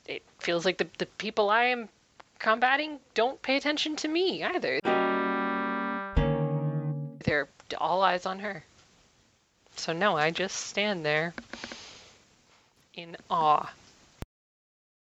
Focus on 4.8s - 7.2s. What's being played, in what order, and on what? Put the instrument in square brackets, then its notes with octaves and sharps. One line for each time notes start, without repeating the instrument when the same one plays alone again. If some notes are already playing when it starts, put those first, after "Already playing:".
[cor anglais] G3 [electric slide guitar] A#3 C#4 A#4 [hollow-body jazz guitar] F#4 G4 D#5
[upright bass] D3 [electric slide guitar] D#3 [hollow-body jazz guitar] A#3 C#4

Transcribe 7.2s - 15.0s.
They're all eyes on her. So no, I just stand there in awe.